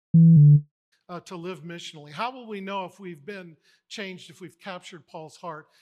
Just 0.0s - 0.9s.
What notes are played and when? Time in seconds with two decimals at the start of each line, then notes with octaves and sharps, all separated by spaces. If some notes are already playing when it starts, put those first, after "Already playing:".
0.14 E3
0.37 D3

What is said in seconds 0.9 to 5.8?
uh, to live missionally. How will we know if we've been changed, if we've captured Paul's heart?